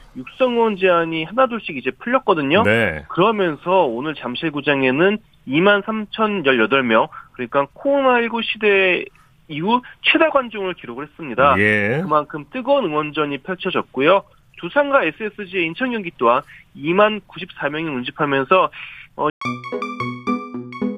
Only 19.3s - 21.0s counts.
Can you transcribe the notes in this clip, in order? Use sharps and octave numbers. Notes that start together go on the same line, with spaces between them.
C#6
B2 D6
C#6
G#3 B3
D6
B2 C#6
G#3 B3 D6
B2
C#6
G#3 B3